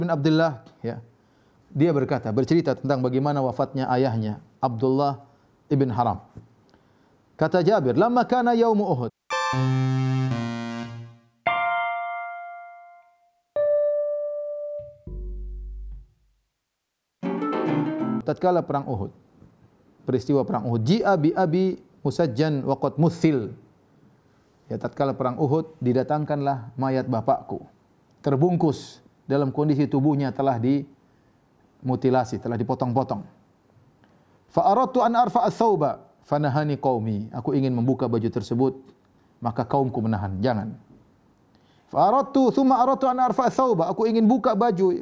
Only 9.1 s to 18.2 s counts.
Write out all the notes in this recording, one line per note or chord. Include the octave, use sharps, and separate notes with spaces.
C5 A5 D6
C3
A#2
F5 A#5 C6 D6
D5
G1
F#3 A#3 C#4 G4
D4 A4
A#3 D#4 F#4 G4 A4 C5
C3 D#3 E3 A#3 D4 F4
D#4
A2 C3 E4